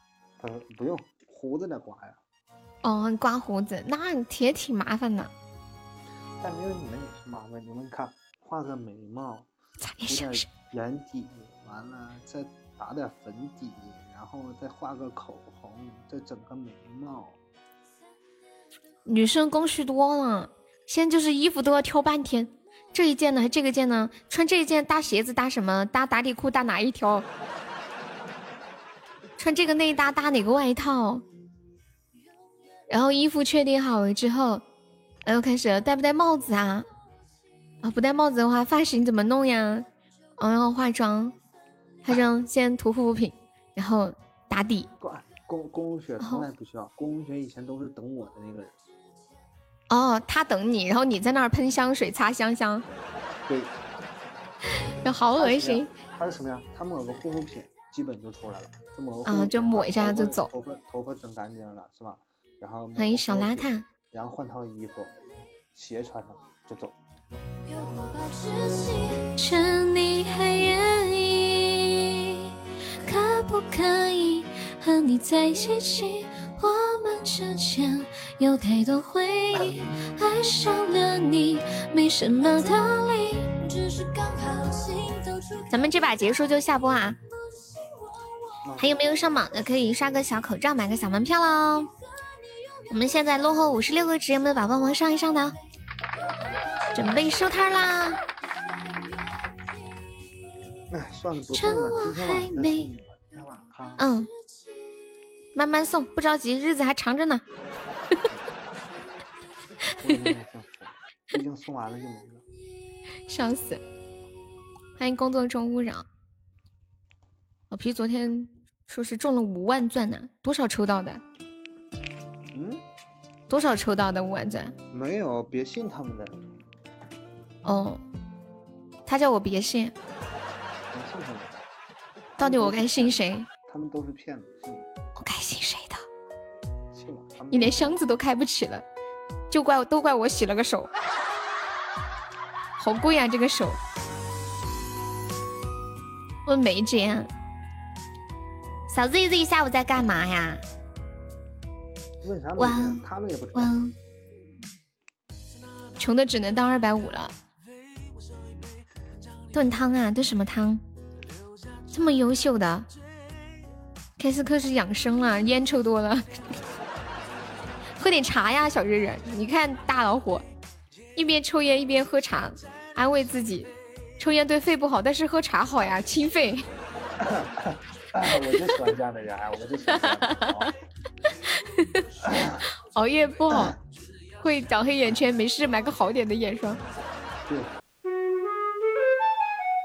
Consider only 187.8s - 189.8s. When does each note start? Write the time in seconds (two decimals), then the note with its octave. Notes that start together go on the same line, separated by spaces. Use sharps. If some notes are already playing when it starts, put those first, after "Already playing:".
188.04 F#4
188.32 F#4
188.43 G#4
188.81 A4
188.96 C#5
189.00 C5
189.19 A5
189.39 G#5
189.59 F#5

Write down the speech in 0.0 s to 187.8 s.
呃，不用，胡子得刮呀。哦，刮胡子，那也挺麻烦的。但没有你们也是麻烦，你们看。画个眉毛，涂点眼底，完了再打点粉底，然后再画个口红，再整个眉毛。女生工序多了，现在就是衣服都要挑半天，这一件呢，还这个件呢？穿这一件搭鞋子搭什么？搭打底裤搭哪一条？穿这个内搭搭哪个外套？然后衣服确定好了之后，然后开始戴不戴帽子啊？啊，不戴帽子的话，发型怎么弄呀？嗯，然后化妆，化妆先涂护肤品，然后打底。公公学从来不需要，公学以前都是等我的那个人。哦，他等你，然后你在那儿喷香水、擦香香。对。这好恶心。他是什么呀？他抹个护肤品，基本就出来了。就抹个。啊，就抹一下就走。头发头发整干净了，是吧？然后。欢迎小邋遢。然后换套衣服，鞋穿上就走。趁你还愿意，可不可以和你在一起？我们之间有太多回忆，爱上了你没什么道理，只是刚好心都出。咱们这把结束就下播啊！还有没有上榜的可以刷个小口罩，买个小门票喽！我们现在落后五十六个值，有没有宝宝帮忙上一上的？准备收摊啦！哎，算了，不送了，今天晚上今天晚上嗯，慢慢送，不着急，日子还长着呢。毕竟送完了就没了。笑死！欢迎工作中勿扰。老皮昨天说是中了五万钻呢，多少抽到的？嗯，多少抽到的五万钻？没有，别信他们的。哦，他叫我别信。到底我该信谁？他们都是骗子。我该信谁的？信了。你连箱子都开不起了，就怪都怪我洗了个手，好贵啊这个手。问梅姐，小 Z Z 下午在干嘛呀？问啥？他们也不知道。穷的只能当二百五了。炖汤啊，炖什么汤？这么优秀的，开斯克是养生了，烟抽多了，喝点茶呀，小日日。你看大老虎，一边抽烟一边喝茶，安慰自己，抽烟对肺不好，但是喝茶好呀，清肺。我就喜欢这样的人，我就喜欢。熬夜不好，会长黑眼圈，没事买个好点的眼霜。对，